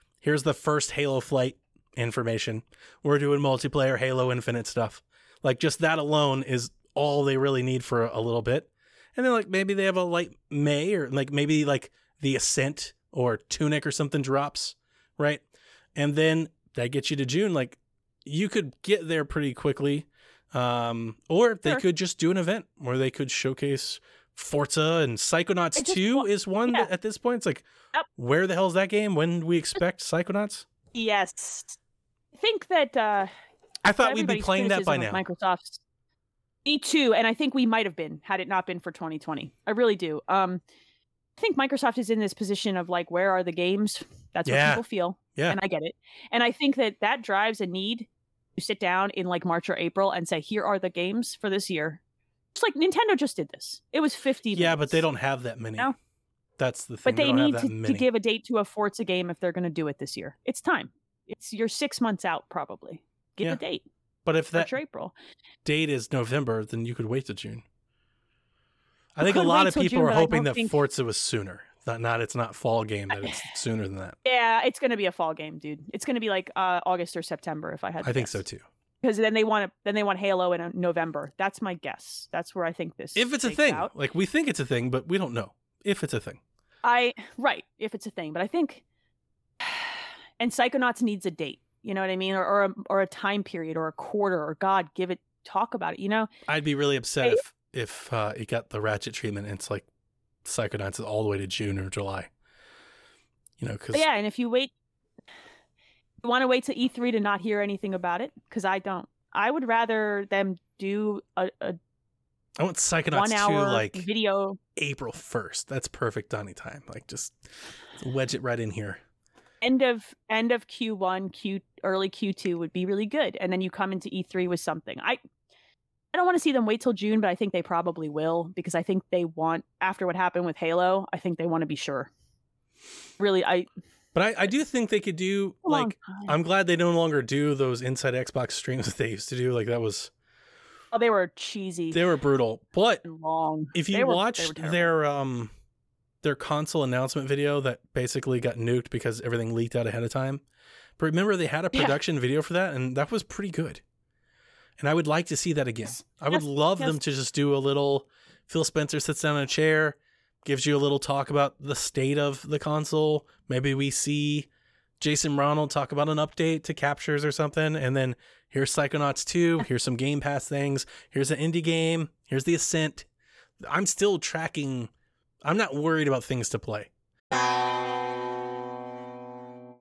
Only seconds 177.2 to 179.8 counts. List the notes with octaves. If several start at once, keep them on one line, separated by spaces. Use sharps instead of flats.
B2 C4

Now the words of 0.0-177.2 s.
here's the first Halo flight information. We're doing multiplayer Halo Infinite stuff. Like just that alone is all they really need for a little bit. And then like maybe they have a light May or like maybe like the Ascent or Tunic or something drops, right? And then that gets you to June. Like you could get there pretty quickly. Um, or they Sure. could just do an event where they could showcase Forza and Psychonauts just 2 is one yeah. that at this point it's like Yep. where the hell's that game? When do we expect Psychonauts? Yes. I think that uh I thought we'd be playing that by now. Microsoft's me too, and I think we might have been had it not been for 2020. I really do. Um, I think Microsoft is in this position of like, where are the games? That's Yeah. what people feel, Yeah. and I get it. And I think that that drives a need to sit down in like March or April and say, here are the games for this year. It's like Nintendo just did this. It was 50. Yeah, but they don't have that many. No. That's the thing. But they, don't need to, to give a date to a Forza game if they're going to do it this year. It's time. It's you're six months out probably. Give Yeah. a date. But if that March April. date is November, then you could wait till June. I think a lot of people June, are hoping that think- Forza was sooner. Not, not it's not fall game. That it's sooner than that. Yeah, it's going to be a fall game, dude. It's going to be like uh, August or September if I had. I think so too. Because then they want to, then they want Halo in uh, November. That's my guess. That's where I think this. If it's a thing, out. like we think it's a thing, but we don't know if it's a thing. I right. If it's a thing, but I think, and Psychonauts needs a date. You know what I mean, or or a, or a time period, or a quarter, or God, give it, talk about it. You know, I'd be really upset Hey. if if uh, it got the ratchet treatment. It's like Psychonauts all the way to June or July. You know, because yeah. And if you wait, you want to wait to E3 to not hear anything about it because I don't. I would rather them do a, a I want Psychonauts one hour to like video April first. That's perfect Donnie time. Like just wedge it right in here. end of end of Q1, Q early Q2 would be really good, and then you come into E3 with something. I I don't want to see them wait till June, but I think they probably will because I think they want after what happened with Halo. I think they want to be sure. Really, I But I, I do think they could do like. I'm glad they no longer do those inside Xbox streams that they used to do. Like that was oh, they were cheesy they were brutal. But long. if you were- watched their um their console announcement video that basically got nuked because everything leaked out ahead of time. But remember they had a Yeah. production video for that and that was pretty good. And I would like to see that again. Yes. I would Yes. love them to just do a little Phil Spencer sits down in a chair, gives you a little talk about the state of the console. Maybe we see Jason Ronald talk about an update to captures or something, and then here's Psychonauts 2, here's some Game Pass things, here's an indie game, here's the Ascent. I'm still tracking I'm not worried about things to play.